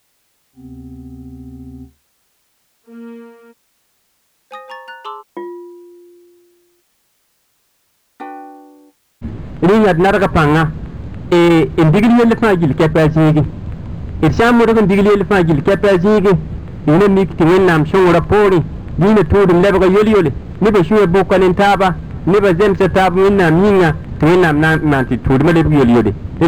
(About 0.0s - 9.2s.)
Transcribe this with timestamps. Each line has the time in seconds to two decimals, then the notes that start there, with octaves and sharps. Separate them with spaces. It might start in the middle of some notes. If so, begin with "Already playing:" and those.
0.55 D2 C3 B3 C4
2.88 A#3
4.51 C5 G#5 D#6 A#6
4.68 C5 G#5 A#5 C#6 A6
4.88 A#5 F#6 A6
5.05 G#4 A5 C6 D6 E6
5.37 F4
8.20 D4 F#4 B4 G5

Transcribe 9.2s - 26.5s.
rin ya na daga panga e, e indigil yelle fa gil ke pa jigi irsham e mo daga indigil yelle fa gil ke pa jigi ina mik ti wen nam shon rapori dina tudum lebga yoli yoli. Nebã sũyã boka ne taaba nebã zemsa taab wẽnnaam yĩnga tɩ wẽnnaam na n maan tɩ tʋʋdmã lebg yol-yole ne